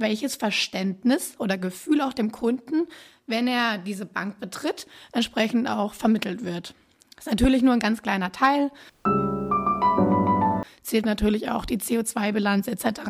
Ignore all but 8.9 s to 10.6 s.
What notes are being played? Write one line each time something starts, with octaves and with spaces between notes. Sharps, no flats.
C#2 C#3 G3 E6
D6
D6
B5
A1 G2 F#3 B3
B5
B5
A5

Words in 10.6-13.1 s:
zählt natürlich auch die CO2-Bilanz etc.